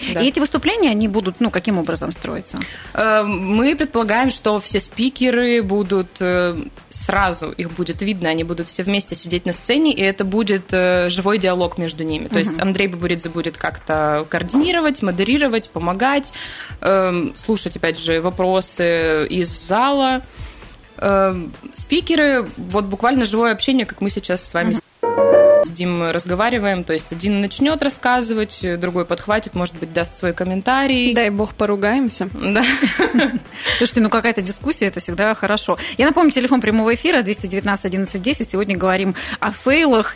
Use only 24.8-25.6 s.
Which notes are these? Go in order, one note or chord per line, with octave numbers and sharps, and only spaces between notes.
A#4
C#5
D5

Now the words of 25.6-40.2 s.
сидим, разговариваем. То есть один начнет рассказывать, другой подхватит, может быть, даст свой комментарий. Дай бог поругаемся. Да. Слушайте, ну какая-то дискуссия, это всегда хорошо. Я напомню, телефон прямого эфира 219 11 10. Сегодня говорим о фейлах.